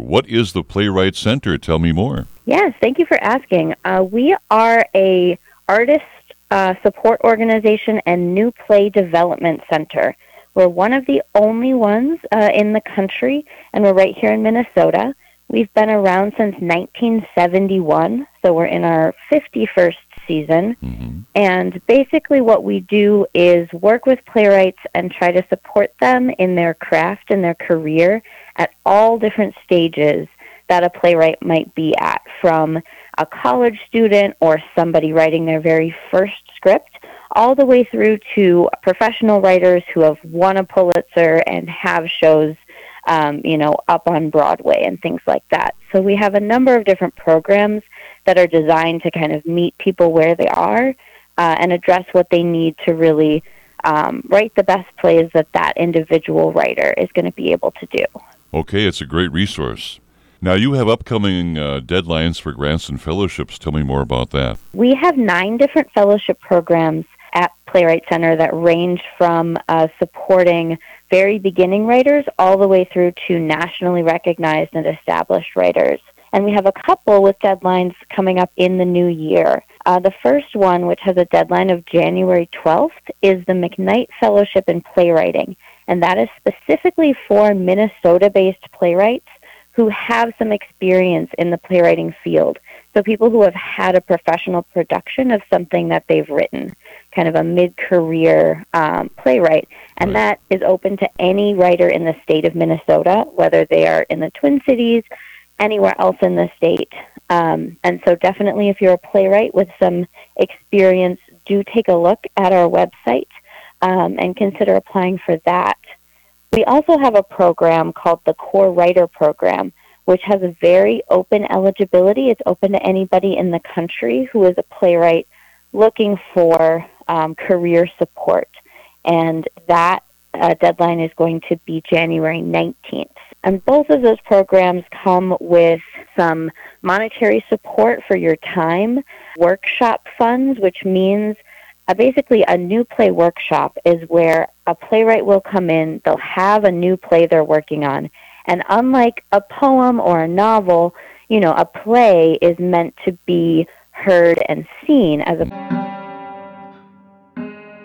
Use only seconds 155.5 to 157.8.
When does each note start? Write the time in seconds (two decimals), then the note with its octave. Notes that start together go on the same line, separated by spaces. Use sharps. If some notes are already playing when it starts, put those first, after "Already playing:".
Already playing: G3 C#4
155.70 G3
157.37 G#3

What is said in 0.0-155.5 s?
What is the Playwright Center? Tell me more. Yes, thank you for asking. Uh, we are a artist uh, support organization and new play development center. We're one of the only ones uh, in the country, and we're right here in Minnesota. We've been around since 1971, so we're in our 51st season. Mm-hmm. And basically, what we do is work with playwrights and try to support them in their craft and their career at all different stages that a playwright might be at, from a college student or somebody writing their very first script, all the way through to professional writers who have won a Pulitzer and have shows, um, you know, up on Broadway and things like that. So we have a number of different programs that are designed to kind of meet people where they are uh, and address what they need to really um, write the best plays that that individual writer is going to be able to do. Okay, it's a great resource. Now, you have upcoming uh, deadlines for grants and fellowships. Tell me more about that. We have nine different fellowship programs at Playwright Center that range from uh, supporting very beginning writers all the way through to nationally recognized and established writers. And we have a couple with deadlines coming up in the new year. Uh, the first one, which has a deadline of January 12th, is the McKnight Fellowship in Playwriting. And that is specifically for Minnesota based playwrights who have some experience in the playwriting field. So people who have had a professional production of something that they've written, kind of a mid-career um, playwright, and Right. that is open to any writer in the state of Minnesota, whether they are in the Twin Cities, anywhere else in the state. Um, and so definitely, if you're a playwright with some experience, do take a look at our website um, and consider applying for that. We also have a program called the Core Writer Program, which has a very open eligibility. It's open to anybody in the country who is a playwright looking for um, career support. And that uh, deadline is going to be January 19th. And both of those programs come with some monetary support for your time, workshop funds, which means uh, basically a new play workshop is where a playwright will come in, they'll have a new play they're working on, and unlike a poem or a novel, you know, a play is meant to be heard and seen as mm-hmm.